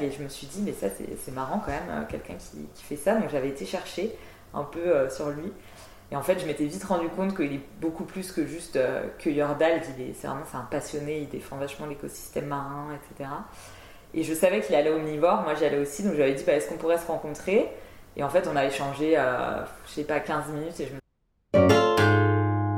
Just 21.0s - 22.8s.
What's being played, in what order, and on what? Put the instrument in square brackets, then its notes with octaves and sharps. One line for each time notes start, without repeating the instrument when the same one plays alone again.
[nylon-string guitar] F#2 D5
[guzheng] F4 F5 [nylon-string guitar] A4
[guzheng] G#2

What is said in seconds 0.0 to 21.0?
Et je me suis dit, mais ça, c'est marrant quand même, quelqu'un qui, qui, fait ça. Donc j'avais été chercher un peu sur lui. Et en fait, je m'étais vite rendu compte qu'il est beaucoup plus que juste euh, cueilleur d'algues. C'est vraiment un passionné, il défend vachement l'écosystème marin, etc. Et je savais qu'il allait omnivore, moi j'y allais aussi, donc j'avais dit bah, est-ce qu'on pourrait se rencontrer? Et en fait, on a échangé, euh, je sais pas, 15 minutes et je me